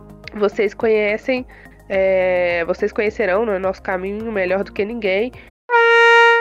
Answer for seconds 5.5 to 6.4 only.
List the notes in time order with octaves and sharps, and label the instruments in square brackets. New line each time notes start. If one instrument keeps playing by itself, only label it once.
[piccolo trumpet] A#4